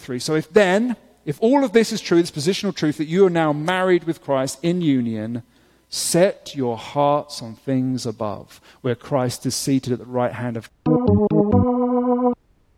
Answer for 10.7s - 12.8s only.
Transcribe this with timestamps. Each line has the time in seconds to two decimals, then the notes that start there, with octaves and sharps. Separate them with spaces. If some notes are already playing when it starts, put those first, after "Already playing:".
10.86 D#3 B3
11.07 G2 G#3
11.31 D#3 G#3
11.52 G2 B3